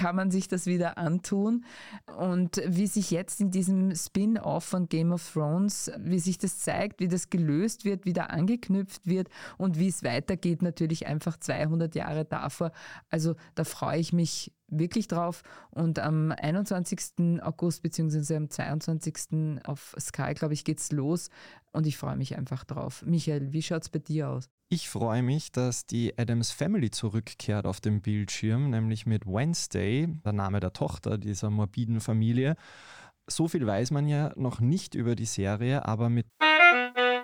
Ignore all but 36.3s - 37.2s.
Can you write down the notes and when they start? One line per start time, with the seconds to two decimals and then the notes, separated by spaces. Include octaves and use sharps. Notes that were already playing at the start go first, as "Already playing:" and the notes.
36.41 D#4
36.59 F4
36.72 B3
36.96 B3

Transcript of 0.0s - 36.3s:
kann man sich das wieder antun. Und wie sich jetzt in diesem Spin-off von Game of Thrones, wie sich das zeigt, wie das gelöst wird, wie da angeknüpft wird und wie es weitergeht, natürlich einfach 200 Jahre davor. Also da freue ich mich wirklich drauf. Und am 21. August beziehungsweise am 22. auf Sky, glaube ich, geht's los. Und ich freue mich einfach drauf. Michael, wie schaut's bei dir aus? Ich freue mich, dass die Adams Family zurückkehrt auf dem Bildschirm, nämlich mit Wednesday, der Name der Tochter dieser morbiden Familie. So viel weiß man ja noch nicht über die Serie, aber mit